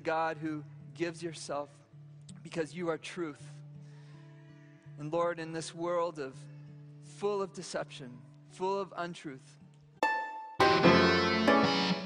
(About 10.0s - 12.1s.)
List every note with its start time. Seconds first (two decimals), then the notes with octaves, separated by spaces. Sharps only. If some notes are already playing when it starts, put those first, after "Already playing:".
10.03 A5
10.60 E3 F#3 G4 D#5 C6
10.83 F#2 F3 A3
11.47 E3 C#4 G#4 D5
11.63 F#3 B5